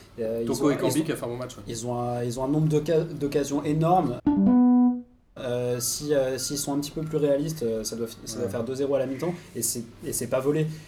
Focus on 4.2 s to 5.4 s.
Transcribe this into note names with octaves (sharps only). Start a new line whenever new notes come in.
D4
G3
B3